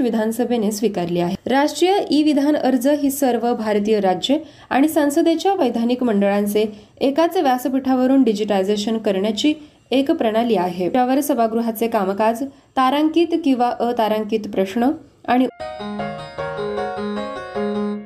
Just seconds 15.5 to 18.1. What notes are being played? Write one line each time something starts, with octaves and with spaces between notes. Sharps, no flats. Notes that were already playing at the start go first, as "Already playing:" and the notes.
Already playing: F5
D#4 D#5 F#5
G#3
D#3 C#5 F5
D#4
D#3 A#4 C#5
G#3
C5
F#4 A#4 C#5
G#3
C#4 C5 D#5
F#4
G#3 C#5 F5
G#3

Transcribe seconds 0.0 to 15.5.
विधानसभेने स्वीकारली आहे. राष्ट्रीय ई विधान अर्ज ही सर्व भारतीय राज्य आणि संसदेच्या वैधानिक मंडळांचे एकाच व्यासपीठावरून डिजिटायझेशन करण्याची एक प्रणाली आहे. त्यावर सभागृहाचे कामकाज तारांकित किंवा अतारांकित प्रश्न आणि